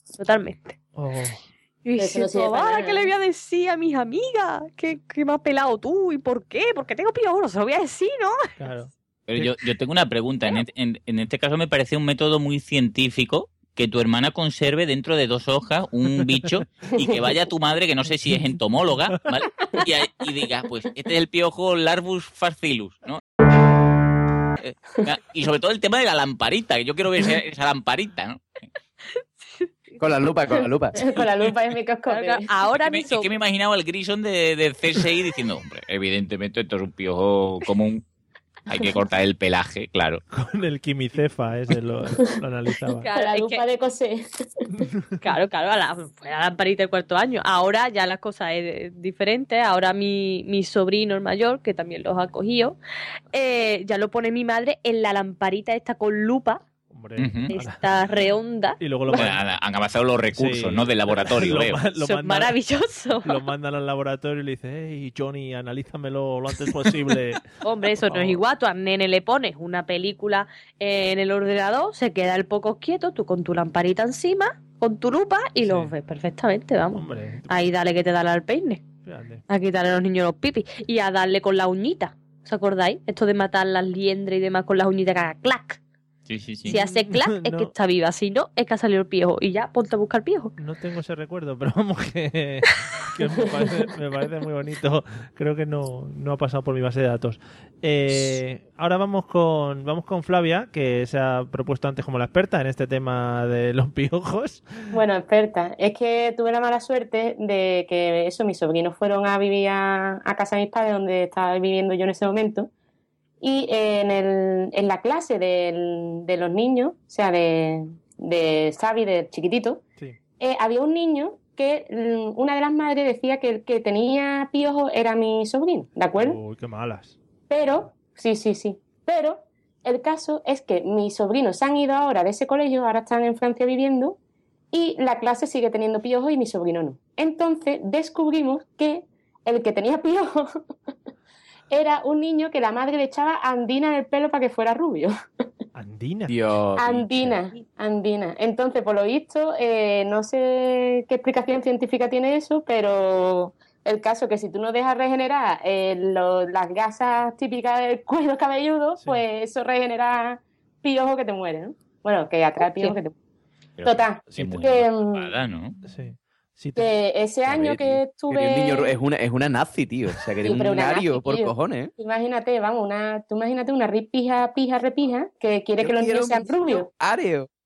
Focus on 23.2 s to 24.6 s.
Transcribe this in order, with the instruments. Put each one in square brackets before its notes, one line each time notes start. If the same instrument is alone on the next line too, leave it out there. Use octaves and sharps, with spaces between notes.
[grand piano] D2 D3 A3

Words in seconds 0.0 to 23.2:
Totalmente. Oh. Y Eso dice, no sirve para "Ahora, nada, ¿qué le voy a decir a mis amigas? ¿Qué, qué me has pelado tú? ¿Y por qué? Porque tengo piojos, se lo voy a decir, ¿no? Claro. Pero yo, yo tengo una pregunta. En, et- en- en este caso me parece un método muy científico que tu hermana conserve dentro de dos hojas un bicho y que vaya tu madre, que no sé si es entomóloga, ¿vale? Y, diga, pues este es el piojo Larvus fascilus, ¿no?